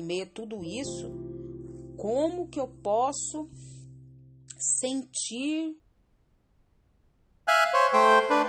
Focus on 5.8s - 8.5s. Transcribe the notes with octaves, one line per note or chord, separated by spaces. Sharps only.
E5 F5 G#5 F#6
C5 C#5
A3 C5 G5
D4 B4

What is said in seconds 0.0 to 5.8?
meio a tudo isso, como que eu posso sentir,